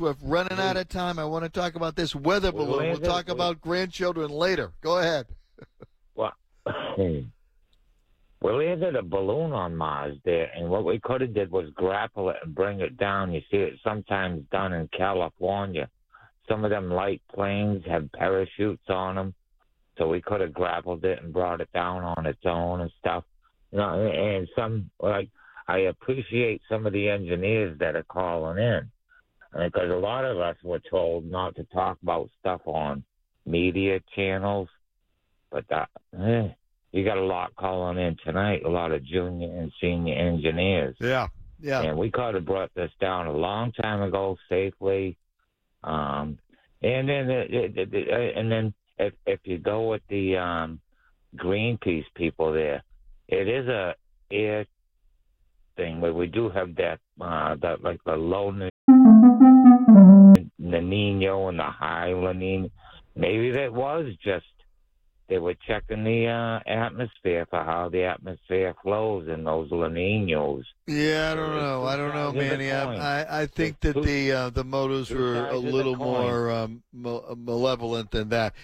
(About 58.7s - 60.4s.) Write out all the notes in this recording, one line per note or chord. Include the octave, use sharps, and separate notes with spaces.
C4
A3
B3
C4
B3
A3
G3
F#3
G3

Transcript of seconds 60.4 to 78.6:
La Nino and the high La Nina. Maybe that was just they were checking the uh, atmosphere for how the atmosphere flows in those La Ninos. Yeah, I don't know. I don't know, sides of the Manny. I, I, I think that the uh, the two were a little more um, malevolent than that.